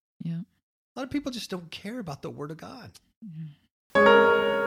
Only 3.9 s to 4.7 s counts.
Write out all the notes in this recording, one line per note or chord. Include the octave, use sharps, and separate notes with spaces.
G#3 C#5
A#4